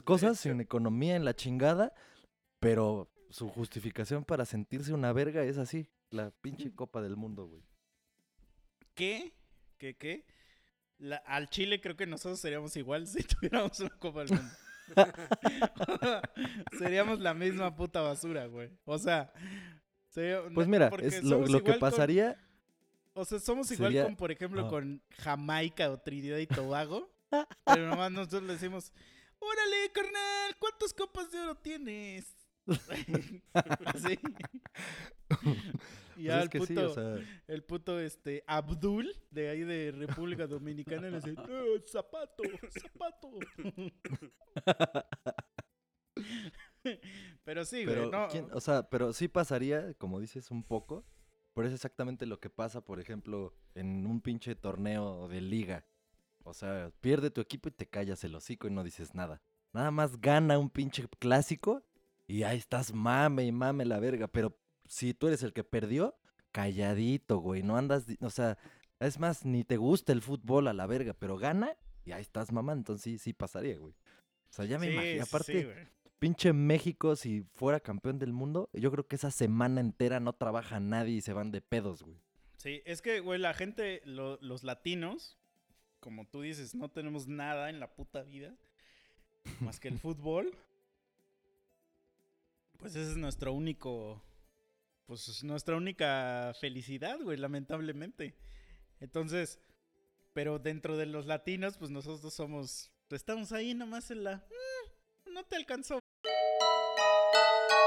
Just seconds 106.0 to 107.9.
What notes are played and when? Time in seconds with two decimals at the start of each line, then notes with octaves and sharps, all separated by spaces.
106.24 A4 D#5 F#5
106.60 E5 B5 E6
106.97 D#5 G#5 B5 D#6
107.33 A4 E5 A5 D#6 F#6
107.69 D#5 G#5 C#6 F#6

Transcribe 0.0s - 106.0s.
cosas, en economía, en la chingada, pero su justificación para sentirse una verga es así, la pinche copa del mundo, güey. ¿Qué? ¿Qué? ¿Qué? La- al Chile creo que nosotros seríamos igual si tuviéramos una Copa del Mundo. seríamos la misma puta basura, güey. O sea, sería- Pues mira, es lo, que con- pasaría, o sea, somos igual sería- con, por ejemplo, Ajá. con Jamaica o Trinidad y Tobago. pero nomás nosotros le decimos, órale, carnal, ¿cuántas copas de oro tienes? Así. Y ya el puto, sí, o sea, el puto este Abdul de ahí de República Dominicana le dice, "Eh, zapato, zapato. Pero sí, güey, pero, no. ¿quién- o sea, pero sí pasaría, como dices, un poco, pero es exactamente lo que pasa, por ejemplo, en un pinche torneo de liga. O sea, pierde tu equipo y te callas el hocico y no dices nada. Nada más gana un pinche clásico y ahí estás mame y mame la verga. Pero si tú eres el que perdió, calladito, güey. No andas, o sea, es más, ni te gusta el fútbol a la verga, pero gana y ahí estás mamá. Entonces sí, sí pasaría, güey. O sea, ya me Sí, imagino. Aparte, sí, pinche México, si fuera campeón del mundo, yo creo que esa semana entera no trabaja nadie y se van de pedos, güey. Sí, es que, güey, la gente, lo- los latinos, como tú dices, no tenemos nada en la puta vida más que el fútbol. Pues ese es nuestro único, pues es nuestra única felicidad, güey, lamentablemente. Entonces, pero dentro de los latinos, pues nosotros somos, estamos ahí nomás en la... "Mm, no te alcanzó,